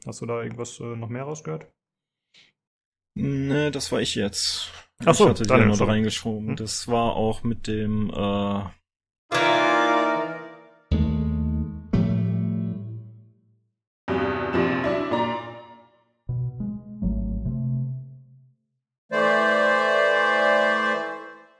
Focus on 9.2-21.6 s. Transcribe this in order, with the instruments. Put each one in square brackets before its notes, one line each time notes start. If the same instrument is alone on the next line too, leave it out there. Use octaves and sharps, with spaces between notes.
[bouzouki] E3 A#3 [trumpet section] D#4 A#4 D5 [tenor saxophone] F4
[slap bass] D#2 G#3 A3
A2 F3 G3 A3
[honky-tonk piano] E2 G2 C3 F#3
A#1 C3 F3 E7
F#3 D4 E4
A#2 D5 A#5
[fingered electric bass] B2
G#3
G#1 F#3 A3
C3 A3
[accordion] E3 A3 C5 D5